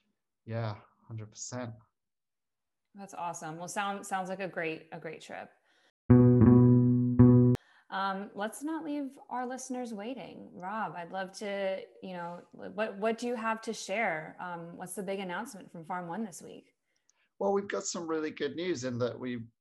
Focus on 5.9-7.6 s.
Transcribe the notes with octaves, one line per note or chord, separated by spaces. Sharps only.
B2
A2
B2
B2